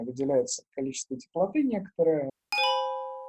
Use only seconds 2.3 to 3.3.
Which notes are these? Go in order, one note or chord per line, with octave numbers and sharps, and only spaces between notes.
G#5
C5
B5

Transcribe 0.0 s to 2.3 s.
выделяется количество теплоты некоторое,